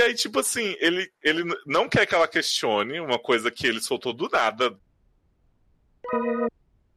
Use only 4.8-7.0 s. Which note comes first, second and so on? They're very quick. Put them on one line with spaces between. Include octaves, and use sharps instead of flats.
B4 D#5 A#3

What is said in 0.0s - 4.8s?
aí, tipo assim, ele, ele não quer que ela questione uma coisa que ele soltou do nada